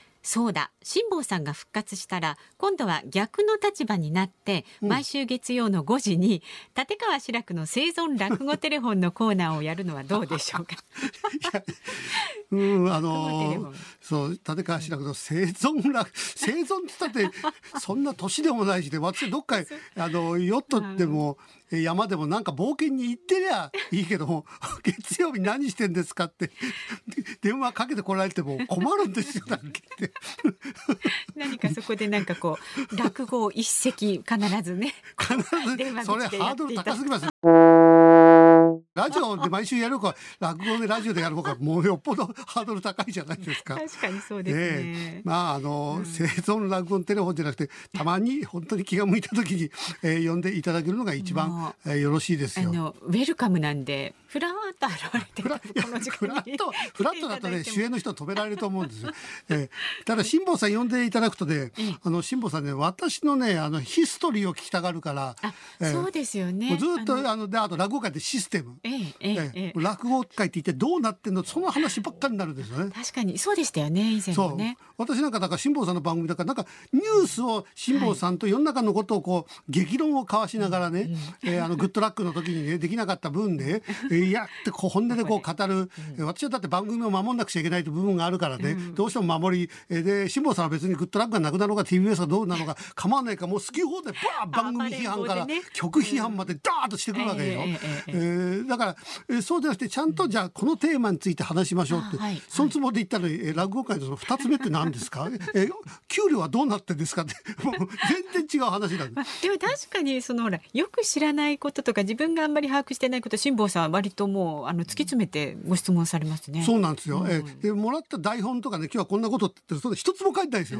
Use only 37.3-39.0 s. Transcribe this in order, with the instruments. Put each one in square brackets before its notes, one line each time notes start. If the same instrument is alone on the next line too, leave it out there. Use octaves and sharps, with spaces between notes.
[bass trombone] E3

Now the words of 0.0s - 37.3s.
そうだ辛坊さんが復活したら今度は逆の立場になって、うん、毎週月曜の5時に 立川志らくの生存落語テレフォンのコーナーをやるのはどうでしょうか？うんあのー、そう立川志らくの生存落 生存って言ったってそんな年でもないしで私どっかあのヨットでも山でもなんか冒険に行ってりゃいいけども月曜日何してんですかって電話かけてこられても困るんですよだっけって何かそこでなんかこう落語一席必ずね必ずそれハードル高すぎます。